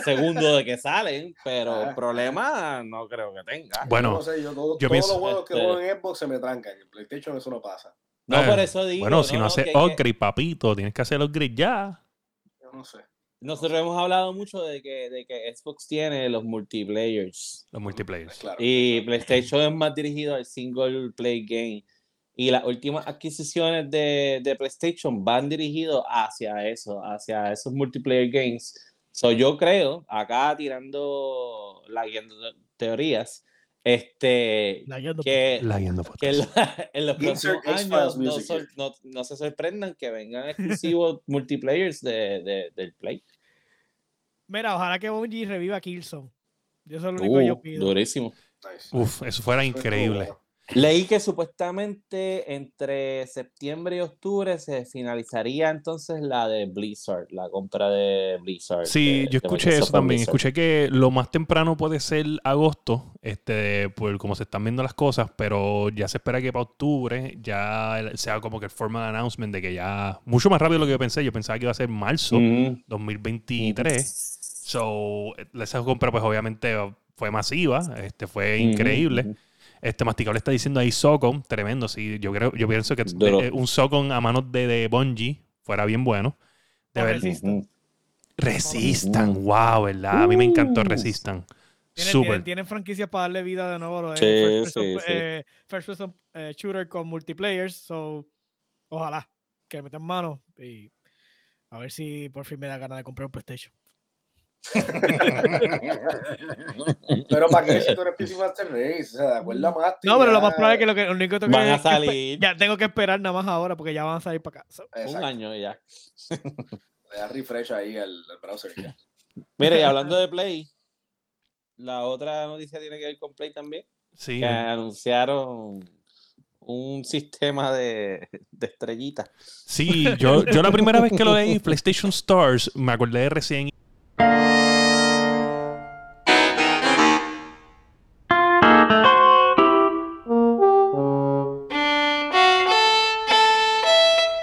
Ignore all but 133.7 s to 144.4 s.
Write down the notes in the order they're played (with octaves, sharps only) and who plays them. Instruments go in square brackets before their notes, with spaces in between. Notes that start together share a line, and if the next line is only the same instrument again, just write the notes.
[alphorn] D3 [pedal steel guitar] A#3 [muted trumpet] D#5 [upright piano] F5
[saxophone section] F#2 E3 F#3 B3 D#4 E4
E2 D#3
C#3 E3 C4
D#2
[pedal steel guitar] F4
A#3 D#4 G#4 A4
A3
F#4 C5 C6
E4 G4
[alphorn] A#3
G4
C#3
[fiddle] D4
F#4 F5
A4
A4
E5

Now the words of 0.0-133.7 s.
segundo de que salen, pero el problema no creo que tenga. Bueno, no sé, yo, todos los juegos que juego en Xbox se me trancan, en PlayStation eso no pasa. No, por eso digo. Bueno, si no, hace upgrade, papito, tienes que hacer upgrade ya. Yo no sé. Nosotros hemos hablado mucho de que, de que Xbox tiene los multiplayers. Los multiplayers. Claro, y PlayStation es más dirigido al single play game. Y las últimas adquisiciones de, de PlayStation van dirigidos hacia eso, hacia esos multiplayer games. So, yo creo, acá tirando la teorías, este, que, que en los próximos años no, no, se sorprendan que vengan exclusivos multiplayers de, de, del Play. Mira, ojalá que Bungie reviva Killzone. Eso es lo único que yo uh, pido. Durísimo. Uf, eso fuera increíble. Leí que supuestamente entre septiembre y octubre se finalizaría entonces la de Blizzard, la compra de Blizzard. Sí, yo escuché eso también. Escuché que lo más temprano puede ser agosto, este, por cómo se están viendo las cosas, pero ya se espera que para octubre ya sea como que el formal announcement de que ya, mucho más rápido de lo que yo pensé. Yo pensaba que iba a ser marzo 2023. So, esa compra pues obviamente fue masiva, este, fue increíble. Este Masticable está diciendo ahí Socon, tremendo. Sí, yo creo, yo pienso que eh, un Socon a manos de, de Bungie fuera bien bueno. De ver, resistan. resistan, wow, ¿verdad? A mí me encantó uh. Resistan. Tienen, tienen, franquicias para darle vida de nuevo a los eh, first, person, eh, shooter con multiplayers. So, ojalá que metan mano y a ver si por fin me da ganas de comprar un PlayStation. Pero para que si tú eres PC Master Race, o sea, de acuerdo más. No, pero lo más probable es que lo, que, lo único que van a salir. ya tengo que esperar nada más ahora porque ya van a salir para acá. Un año ya. Le da refresh ahí al, browser ya. Mire, y hablando de Play, la otra noticia tiene que ver con Play también. Sí. Que anunciaron un sistema de, de estrellitas. Sí, yo, yo la primera vez que lo leí, PlayStation Stars, me acordé de Resident